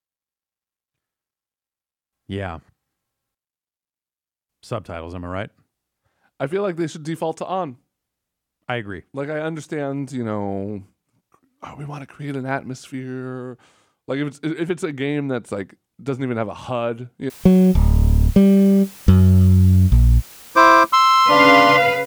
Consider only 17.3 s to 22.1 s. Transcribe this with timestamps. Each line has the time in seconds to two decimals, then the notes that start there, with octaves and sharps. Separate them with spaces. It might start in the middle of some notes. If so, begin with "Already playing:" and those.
17.45 F#3
17.75 D1
18.36 G3
19.08 F#2
19.92 A#1
20.56 E4 C5 D6
20.93 C6 E6
21.29 C#3 D4 B4 F5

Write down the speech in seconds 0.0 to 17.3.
Yeah. Subtitles, am I right? I feel like they should default to on. I agree. Like I understand, you know, oh, we want to create an atmosphere. Like if it's if it's a game that's like doesn't even have a HUD, you